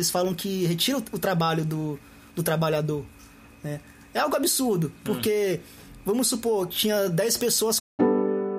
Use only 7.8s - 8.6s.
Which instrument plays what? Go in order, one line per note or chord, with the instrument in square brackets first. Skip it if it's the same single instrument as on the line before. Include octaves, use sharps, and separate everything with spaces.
[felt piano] G3 B3 D4 A4